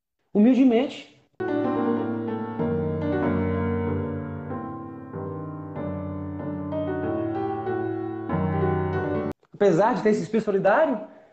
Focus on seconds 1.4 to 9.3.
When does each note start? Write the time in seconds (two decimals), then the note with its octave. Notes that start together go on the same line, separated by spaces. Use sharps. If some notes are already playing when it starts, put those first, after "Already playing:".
Already playing: A2 F#4
1.48 D4
1.64 C4
1.75 A#3
1.85 A#3
1.96 A2 A#3
2.28 A3
2.59 F#2 D#3 A#3
3.01 D4
3.12 F#4
3.22 F#2 D3 A#3
3.54 A#3
3.87 G2 D3
4.50 A2 C4
5.13 G2 D#3
5.76 F#2 D3 D4
6.39 F#2 D3 D4
6.72 D#4
6.87 F#4
7.03 A2
7.35 G4
7.66 A2 F#4
8.29 F#2 D#3
8.52 G4
8.61 F#4
8.93 G2 D3 F#4
9.04 D4
9.14 A3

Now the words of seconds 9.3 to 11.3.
apesar de ter esse espírito solidário,